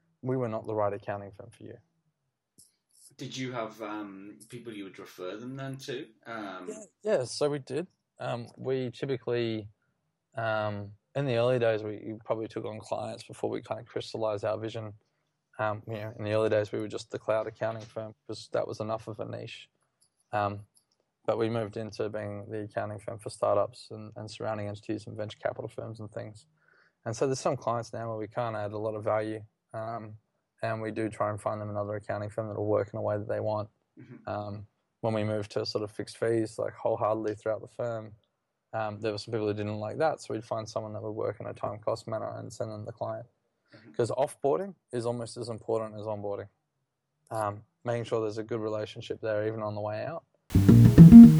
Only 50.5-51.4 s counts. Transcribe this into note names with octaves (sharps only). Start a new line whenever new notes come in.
G2
A#1
E2
E3
A#3
D#3